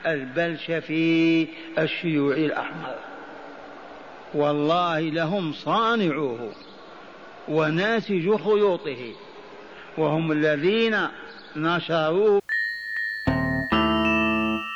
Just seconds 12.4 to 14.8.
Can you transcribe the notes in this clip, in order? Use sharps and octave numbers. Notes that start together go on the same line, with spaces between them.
A6 A#6
A#6
D#1 C3
D#2 A2 D6 E6 F7
E7